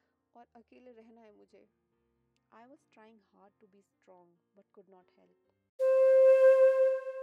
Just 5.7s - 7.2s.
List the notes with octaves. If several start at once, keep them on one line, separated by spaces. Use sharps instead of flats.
C5